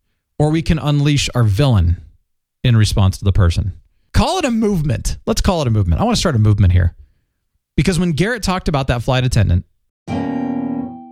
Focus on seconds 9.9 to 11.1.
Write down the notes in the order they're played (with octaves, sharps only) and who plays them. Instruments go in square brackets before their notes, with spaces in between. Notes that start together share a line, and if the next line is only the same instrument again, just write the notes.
[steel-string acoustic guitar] E2 B2 A#3 C#4 G5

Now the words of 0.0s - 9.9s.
or we can unleash our villain in response to the person. Call it a movement. Let's call it a movement. I want to start a movement here. Because when Garrett talked about that flight attendant,